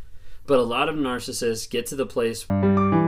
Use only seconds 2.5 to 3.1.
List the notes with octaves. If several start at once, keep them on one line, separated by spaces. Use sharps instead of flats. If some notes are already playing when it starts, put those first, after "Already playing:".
Already playing: G2
G3
D6
E3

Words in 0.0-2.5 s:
But a lot of narcissists get to the place